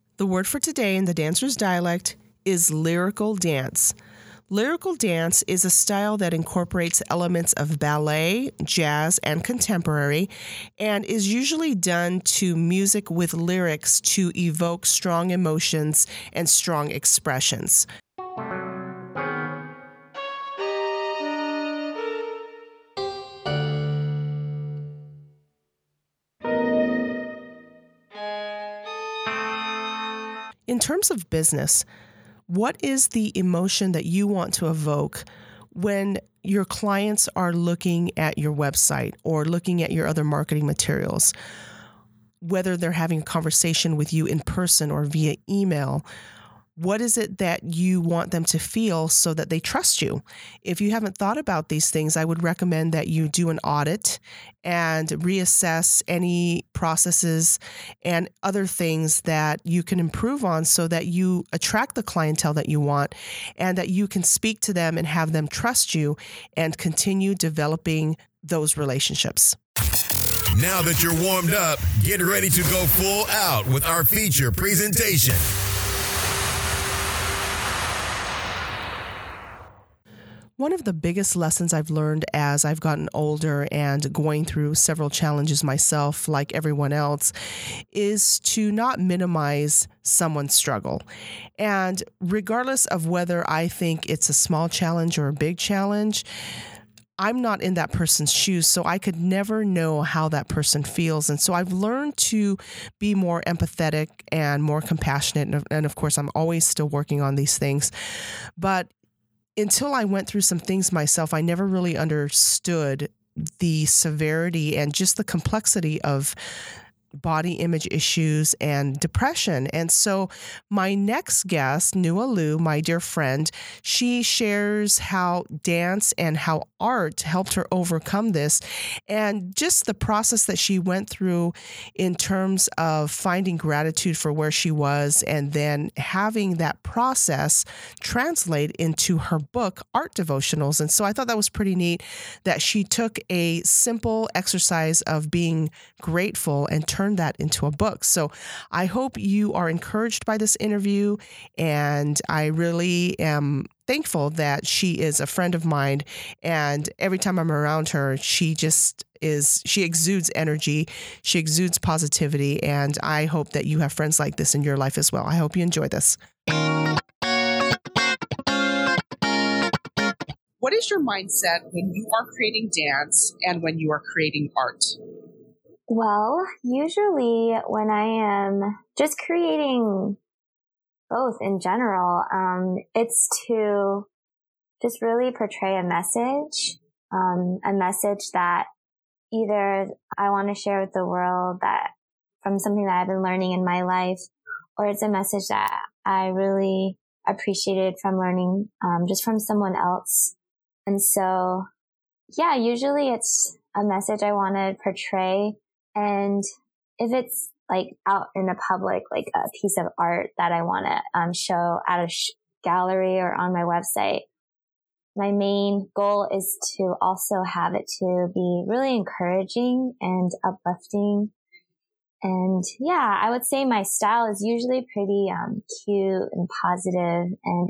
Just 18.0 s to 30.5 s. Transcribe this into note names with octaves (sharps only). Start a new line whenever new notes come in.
F#4
C3 G3 A3 A4
F#3
D#3 B3 C4 G#4 C#5
C#5
G4 D#5 A#5
D4
A4 A#4
G4 C5
D2 D5 F#5
A1 B3 A#4 D#5
G#3 G#5
A4 D#6
A3 C4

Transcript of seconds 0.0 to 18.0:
The word for today in the dancer's dialect is lyrical dance. Lyrical dance is a style that incorporates elements of ballet, jazz, and contemporary, and is usually done to music with lyrics to evoke strong emotions and strong expressions.